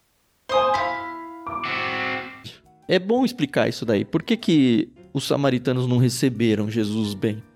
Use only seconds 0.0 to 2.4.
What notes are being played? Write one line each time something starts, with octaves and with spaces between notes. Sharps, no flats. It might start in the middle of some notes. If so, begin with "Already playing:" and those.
C5 G#5 C6 D#6
E4 F5 B6
D6
C4 F#4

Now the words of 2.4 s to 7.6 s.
verdade. É bom explicar isso daí. Por que, que os samaritanos não receberam Jesus bem?